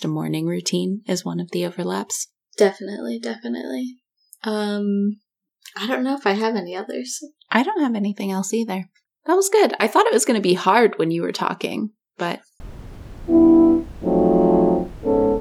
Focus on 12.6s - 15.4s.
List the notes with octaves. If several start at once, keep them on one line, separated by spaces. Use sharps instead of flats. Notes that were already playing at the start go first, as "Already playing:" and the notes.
G2 B3 E4
F3 F#3 A3 C4 D#4
G#2 G#3 B3 C#4 A4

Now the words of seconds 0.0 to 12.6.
a morning routine, is one of the overlaps. Definitely, definitely. Um, I don't know if I have any others. I don't have anything else either. That was good. I thought it was going to be hard when you were talking, but